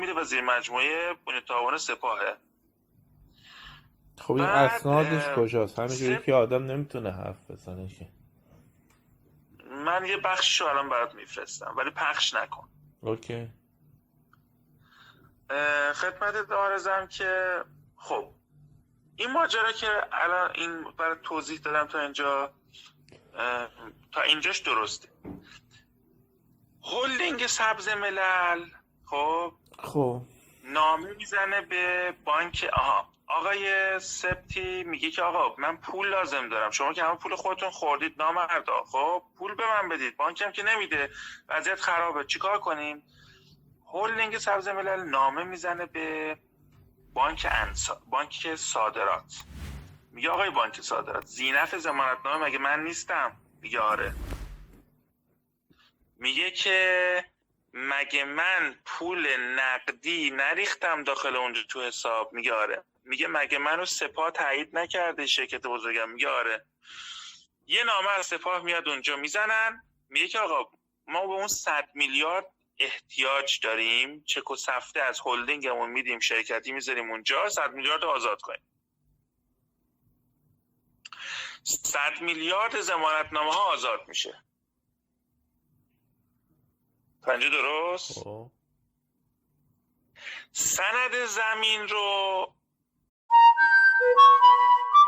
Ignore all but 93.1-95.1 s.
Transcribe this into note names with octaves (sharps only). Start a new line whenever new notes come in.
A#5
G6
B4
C#6
B5
D6